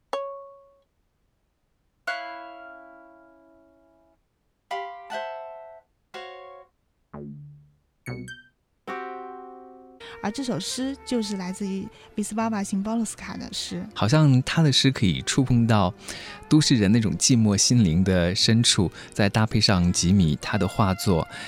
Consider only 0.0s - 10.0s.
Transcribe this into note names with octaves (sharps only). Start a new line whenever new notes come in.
C#5
C#4 E4 F5 F#6
G4 F5 B5 C6
C5 E5 F#5 A5
F#4 C5 C#5 F5
D2
C2 B2 C#7
G6
C4 F#4 G4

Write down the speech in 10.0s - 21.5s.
而这首诗就是来自于比斯巴巴辛鲍罗斯卡的诗。好像他的诗可以触碰到都市人那种寂寞心灵的深处，再搭配上吉米他的画作。